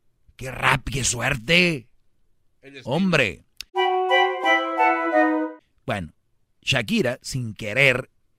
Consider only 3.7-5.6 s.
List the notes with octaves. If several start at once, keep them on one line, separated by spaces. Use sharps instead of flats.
F#4 G5 B5
C5 G5 B5
C6
E4 G5 B5
B4 F#5 A5
D#4 D#5 F#5